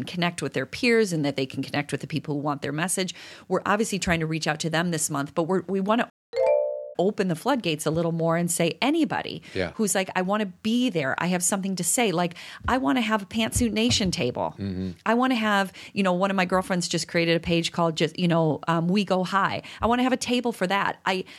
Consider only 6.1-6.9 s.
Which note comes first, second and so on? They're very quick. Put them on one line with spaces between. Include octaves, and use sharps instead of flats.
A#4 C5 E5 A5 D5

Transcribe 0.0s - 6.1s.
connect with their peers and that they can connect with the people who want their message. We're obviously trying to reach out to them this month but we're, we want to